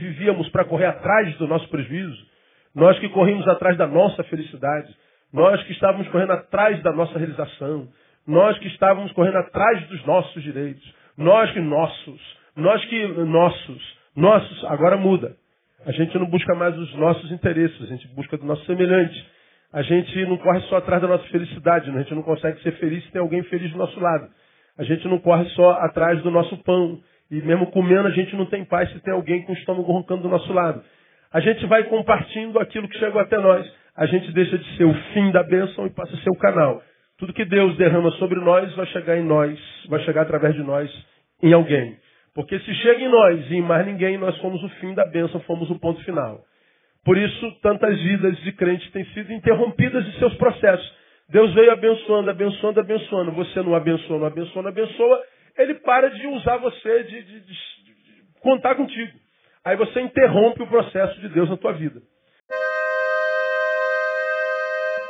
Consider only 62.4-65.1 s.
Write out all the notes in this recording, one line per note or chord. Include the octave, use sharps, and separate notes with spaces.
C5 D#5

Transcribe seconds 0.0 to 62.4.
vivíamos para correr atrás do nosso prejuízo, nós que corrimos atrás da nossa felicidade, nós que estávamos correndo atrás da nossa realização, nós que estávamos correndo atrás dos nossos direitos, nós que nossos, nós que nossos, nossos, agora muda. A gente não busca mais os nossos interesses, a gente busca do nosso semelhante a gente não corre só atrás da nossa felicidade, né? a gente não consegue ser feliz se tem alguém feliz do nosso lado. A gente não corre só atrás do nosso pão. E mesmo comendo, a gente não tem paz se tem alguém com o estômago roncando do nosso lado. A gente vai compartilhando aquilo que chegou até nós. A gente deixa de ser o fim da bênção e passa a ser o canal. Tudo que Deus derrama sobre nós vai chegar em nós, vai chegar através de nós em alguém. Porque se chega em nós e em mais ninguém, nós fomos o fim da bênção, fomos o ponto final. Por isso, tantas vidas de crentes têm sido interrompidas de seus processos. Deus veio abençoando, abençoando, abençoando. Você não abençoa, não abençoa, não abençoa. Ele para de usar você, de, de, de, de contar contigo. Aí você interrompe o processo de Deus na tua vida.